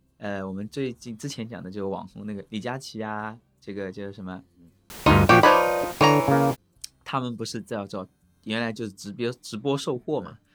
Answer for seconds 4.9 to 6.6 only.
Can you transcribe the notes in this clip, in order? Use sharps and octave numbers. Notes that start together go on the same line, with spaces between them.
D2 G2 D#4 F4
A#2 F3 F#4 G4 G5
F3 D#4 B4 C#5 D5 B5
D3 E3 C#5 A#5
C#3 A#3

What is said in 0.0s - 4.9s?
呃我们最近之前讲的就是网红那个李佳琦啊，这个就是什么？